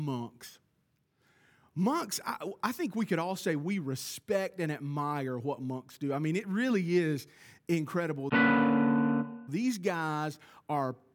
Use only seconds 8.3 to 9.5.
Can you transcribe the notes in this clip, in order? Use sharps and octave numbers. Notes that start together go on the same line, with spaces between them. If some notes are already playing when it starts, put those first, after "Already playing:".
D3 A#3 C#4 B4 A#5 B5